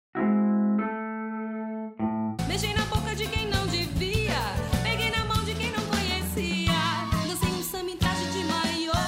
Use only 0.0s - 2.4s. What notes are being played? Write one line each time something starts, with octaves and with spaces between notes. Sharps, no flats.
G#3 C4 E4 F#4
A3 A4
A2